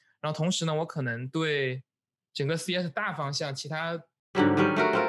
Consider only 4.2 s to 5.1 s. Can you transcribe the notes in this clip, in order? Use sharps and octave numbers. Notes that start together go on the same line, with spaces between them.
G#2 D3 F#3 G3
D#3 F#3 G3 C#4
A3 F#4 A#4
C4 F4 A#4